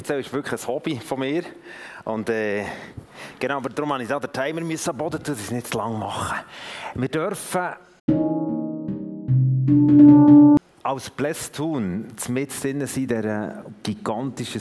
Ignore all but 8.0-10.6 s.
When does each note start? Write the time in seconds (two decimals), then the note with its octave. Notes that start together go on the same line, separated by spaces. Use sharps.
8.08 E3 C#4 D#4
8.49 A#3
8.88 G3
9.28 C3
9.68 F3 D4
9.89 D4
9.99 D4
10.08 C#3 C#4
10.28 D4